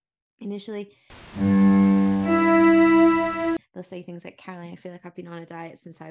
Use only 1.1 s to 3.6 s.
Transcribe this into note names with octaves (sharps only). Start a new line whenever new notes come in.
G2
E4